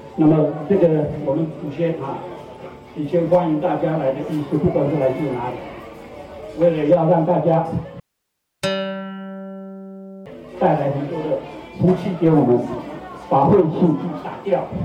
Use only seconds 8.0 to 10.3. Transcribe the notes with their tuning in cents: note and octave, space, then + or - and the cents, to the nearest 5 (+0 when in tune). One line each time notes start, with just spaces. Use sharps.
G3 -25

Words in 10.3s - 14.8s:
带来很多的福气给我们，把晦气打掉。